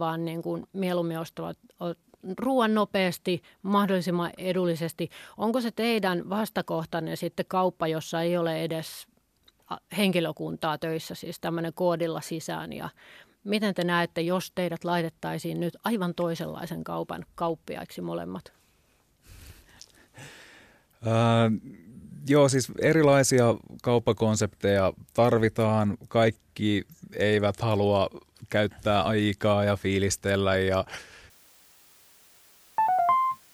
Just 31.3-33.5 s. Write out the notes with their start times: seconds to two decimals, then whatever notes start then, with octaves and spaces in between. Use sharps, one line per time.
32.78 A5
32.88 F#5
32.99 F5
33.09 C6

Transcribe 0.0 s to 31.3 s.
vaan niin kuin mieluummin ostavat ruoan nopeasti, mahdollisimman edullisesti. Onko se teidän vastakohtanne sitten kauppa, jossa ei ole edes henkilökuntaa töissä, siis tämmöinen koodilla sisään ja miten te näette, jos teidät laitettaisiin nyt aivan toisenlaisen kaupan kauppiaiksi molemmat? Äh, joo, siis erilaisia kauppakonsepteja tarvitaan. Kaikki eivät halua käyttää aikaa ja fiilistellä ja